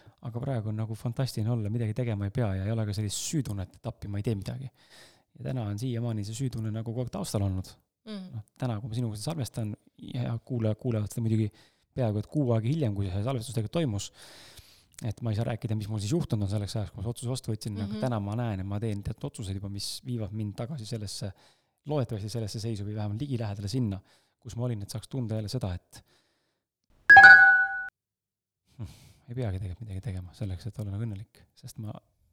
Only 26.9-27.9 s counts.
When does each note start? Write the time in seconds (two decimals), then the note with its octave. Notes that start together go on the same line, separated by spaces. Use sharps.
27.10 G#6
27.17 G5
27.24 F#6